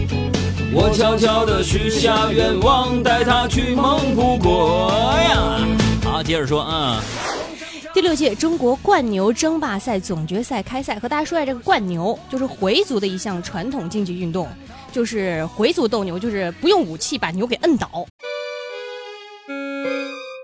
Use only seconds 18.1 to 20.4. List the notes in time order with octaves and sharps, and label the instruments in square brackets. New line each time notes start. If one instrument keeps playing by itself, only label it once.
[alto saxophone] B4 [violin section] D5 D6
[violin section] G#4
[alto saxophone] C#4
[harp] C5 [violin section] D6 D#6